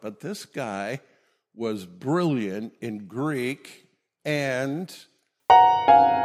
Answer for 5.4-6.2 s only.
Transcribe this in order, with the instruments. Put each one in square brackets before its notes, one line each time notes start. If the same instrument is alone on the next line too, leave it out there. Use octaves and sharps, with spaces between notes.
[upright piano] F#5 A#5
F5 G#5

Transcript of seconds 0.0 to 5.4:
But this guy was brilliant in Greek and